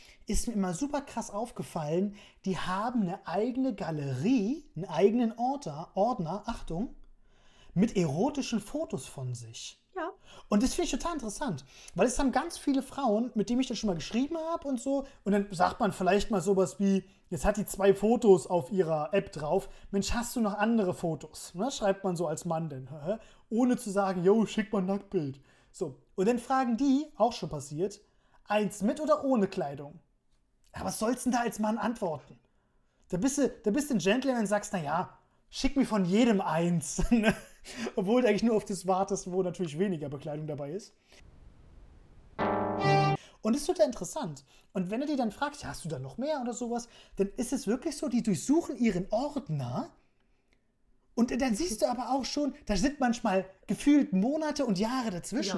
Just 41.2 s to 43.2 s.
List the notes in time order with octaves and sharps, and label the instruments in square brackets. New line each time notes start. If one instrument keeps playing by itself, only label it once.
[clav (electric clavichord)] G#2 G3 A3
[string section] D3 G4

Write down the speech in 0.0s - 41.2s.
ist mir immer super krass aufgefallen, die haben eine eigene Galerie, einen eigenen Ordner, Ordner, Achtung, mit erotischen Fotos von sich. Ja, Und das finde ich total interessant, weil es haben ganz viele Frauen, mit denen ich dann schon mal geschrieben habe und so. Und dann sagt man vielleicht mal sowas wie, jetzt hat die zwei Fotos auf ihrer App drauf. Mensch, hast du noch andere Fotos? Ne? Schreibt man so als Mann denn, ohne zu sagen, yo, schick mal ein Nacktbild. So, Und dann fragen die, auch schon passiert, eins mit oder ohne Kleidung. Aber was sollst du denn da als Mann antworten? Da bist du, da bist du ein Gentleman und sagst, naja, schick mir von jedem eins. Ne? Obwohl du eigentlich nur auf das wartest, wo natürlich weniger Bekleidung dabei ist.